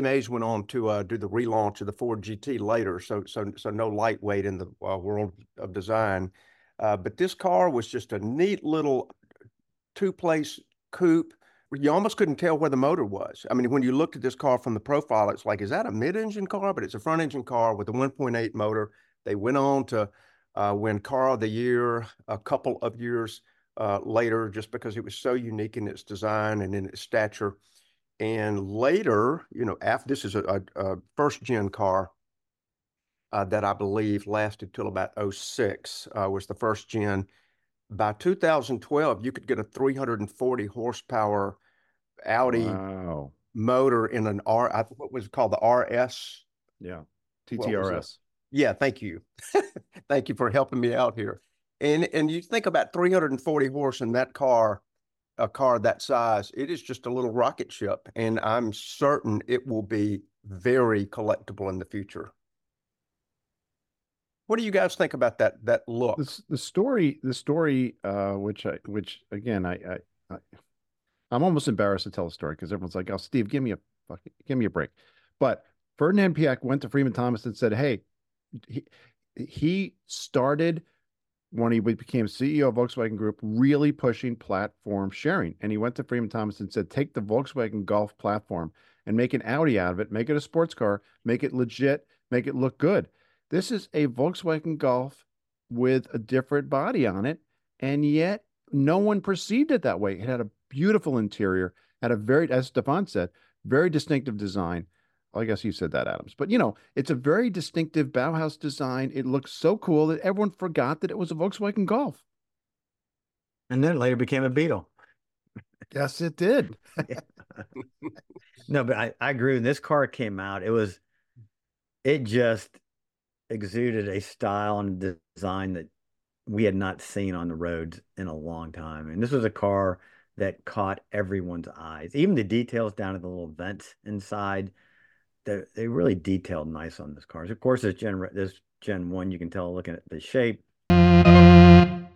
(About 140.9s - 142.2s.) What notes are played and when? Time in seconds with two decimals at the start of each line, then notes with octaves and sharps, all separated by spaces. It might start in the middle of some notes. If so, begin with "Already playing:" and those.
Already playing: F2 F3
141.25 F2 F3 D#5
141.35 C5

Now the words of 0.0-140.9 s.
Mays went on to uh, do the relaunch of the Ford GT later, so so so no lightweight in the uh, world of design. Uh, but this car was just a neat little two-place coupe you almost couldn't tell where the motor was. I mean, when you looked at this car from the profile, it's like, is that a mid-engine car? But it's a front-engine car with a 1.8 motor. They went on to uh, win Car of the Year a couple of years uh, later, just because it was so unique in its design and in its stature. And later, you know, after this is a, a, a first-gen car uh, that I believe lasted till about 06, uh, was the first gen by 2012, you could get a 340 horsepower Audi wow. motor in an R. I, what was it called the RS? Yeah, TTRS. Yeah, thank you, thank you for helping me out here. And and you think about 340 horse in that car, a car that size, it is just a little rocket ship, and I'm certain it will be very collectible in the future. What do you guys think about that that look? The, the story, the story, uh, which I, which again, I, I, I am almost embarrassed to tell the story because everyone's like, "Oh, Steve, give me a fucking, give me a break." But Ferdinand Piëch went to Freeman Thomas and said, "Hey, he he started when he became CEO of Volkswagen Group, really pushing platform sharing. And he went to Freeman Thomas and said, take the Volkswagen Golf platform and make an Audi out of it, make it a sports car, make it legit, make it look good. This is a Volkswagen Golf with a different body on it, and yet no one perceived it that way. It had a beautiful interior, had a very, as Stefan said, very distinctive design. I guess you said that, Adams. But you know, it's a very distinctive Bauhaus design. It looks so cool that everyone forgot that it was a Volkswagen Golf. And then later became a Beetle. yes, it did. no, but I, I agree. When this car came out, it was, it just exuded a style and design that we had not seen on the roads in a long time. And this was a car that caught everyone's eyes. Even the details down to the little vents inside, they, they really detailed nice on this car. Of course, this Gen this Gen One, you can tell looking at the shape,